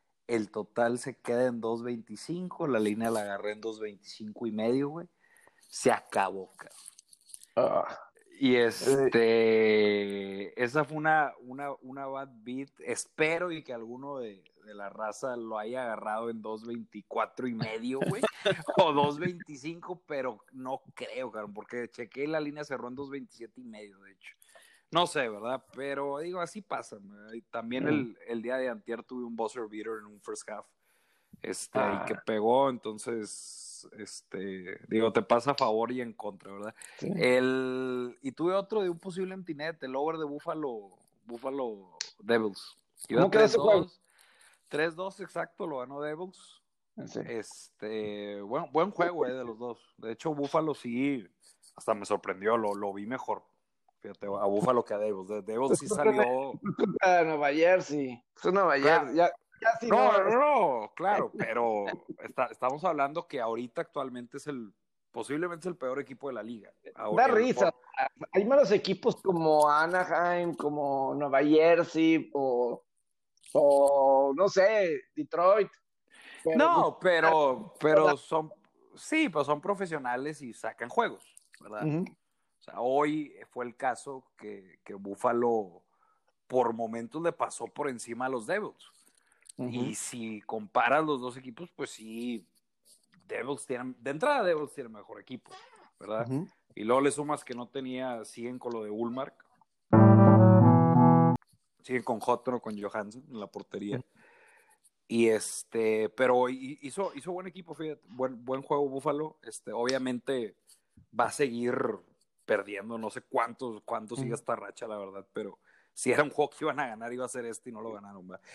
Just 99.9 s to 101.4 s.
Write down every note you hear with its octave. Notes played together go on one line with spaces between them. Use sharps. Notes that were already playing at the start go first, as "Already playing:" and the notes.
A2 G3
G3
A2
F#3
B2 E3
B2 E3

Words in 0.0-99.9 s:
el total se queda en 2.25, la línea la agarré en 2.25 y medio, güey. Se acabó, cabrón. Ah. Y este, esa fue una, una, una bad beat. Espero y que alguno de, la raza lo haya agarrado en 2.24 y medio, güey. o 2.25, pero no creo, cabrón, porque chequé la línea cerró en 2.27 y medio, de hecho. No sé, ¿verdad? Pero digo, así pasa. También el, mm. el, día de antier tuve un buzzer beater en un first half. Este, y ah. que pegó, entonces este, digo, te pasa a favor y en contra, ¿verdad? El, y tuve otro de un posible emptinet, el over de Buffalo, Buffalo Devils. ¿Cómo quedó ese juego? 3-2 exacto, lo ganó Devils. Este, bueno, buen juego eh, de los dos. De hecho, Buffalo sí, hasta me sorprendió, lo, lo vi mejor. Fíjate, a Buffalo que a Devils. De Devils sí salió. A Nueva Jersey. Es Nueva Jersey. Ya, no, no, no, claro, pero está, estamos hablando que ahorita actualmente es el posiblemente es el peor equipo de la liga. da risa. Hay malos equipos como Anaheim, como Nueva Jersey, o, o no sé, Detroit. no, pero, pero son, sí, pues son profesionales y sacan juegos, ¿verdad? O sea, hoy fue el caso que, que Buffalo por momentos le pasó por encima a los Devils. Y si comparas los dos equipos, pues sí, Devils tienen, de entrada Devils tiene mejor equipo, ¿verdad? Y luego le sumas que no tenía, siguen con lo de Ulmark,